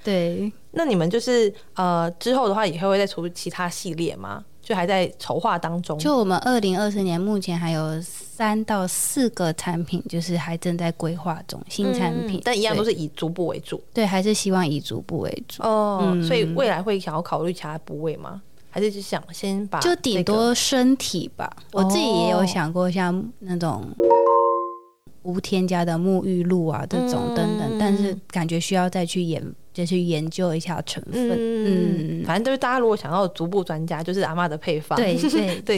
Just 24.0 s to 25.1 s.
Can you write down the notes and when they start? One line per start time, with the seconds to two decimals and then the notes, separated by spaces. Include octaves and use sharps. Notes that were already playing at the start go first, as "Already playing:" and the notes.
Already playing: F4 A#4 C#5
24.10 A#5
24.26 C6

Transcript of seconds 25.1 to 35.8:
无添加的沐浴露啊，这种等等，但是感觉需要再去研。就去研究一下成分，嗯，嗯，反正就是大家如果想要足部专家，就是阿嬷的配方，对 对对。